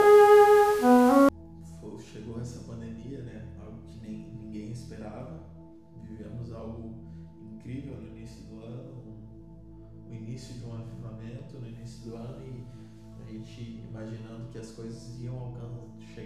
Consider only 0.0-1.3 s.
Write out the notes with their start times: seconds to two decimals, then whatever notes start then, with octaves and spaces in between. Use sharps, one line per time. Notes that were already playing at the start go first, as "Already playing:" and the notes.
Already playing: G#4
0.82 B3
1.11 C#4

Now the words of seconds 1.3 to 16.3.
foi, chegou essa pandemia, né? Algo que nem ninguém esperava. Vivemos algo incrível no início do ano, o início de um avivamento no início do ano e a gente imaginando que as coisas iam alcançar,